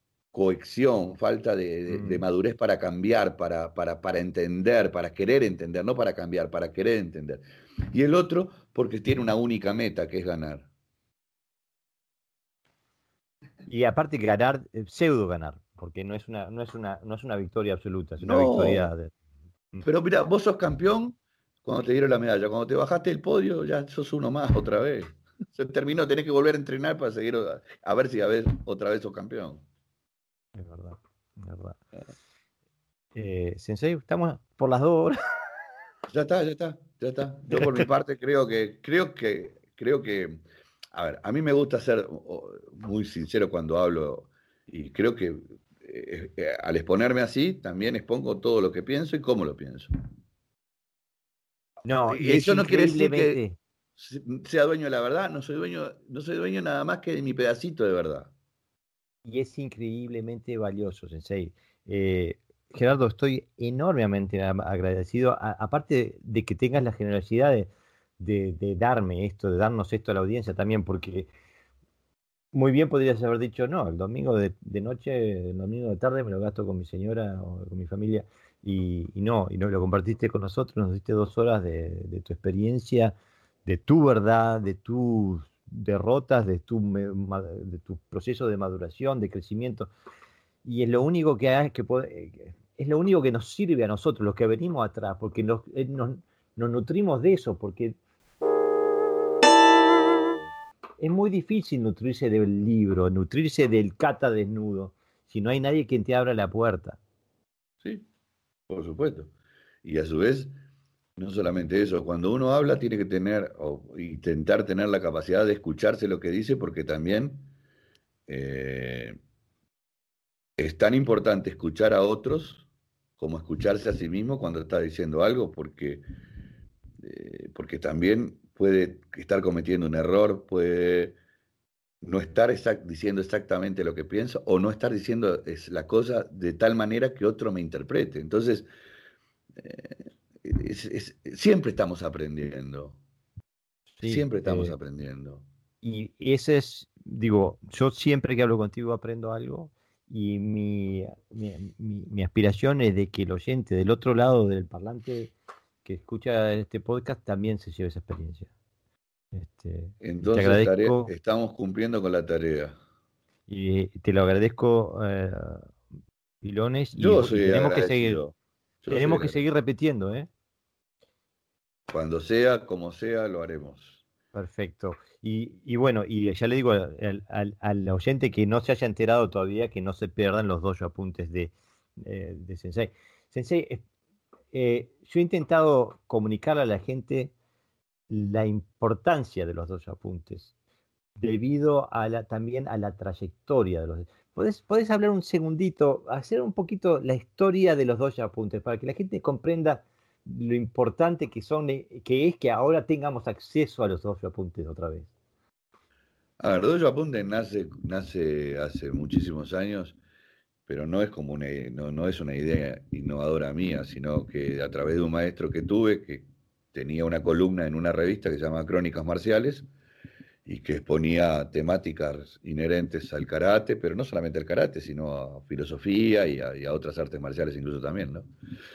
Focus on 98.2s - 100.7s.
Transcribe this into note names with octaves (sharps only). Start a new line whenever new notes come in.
D#2 G#4
E4 D5 A5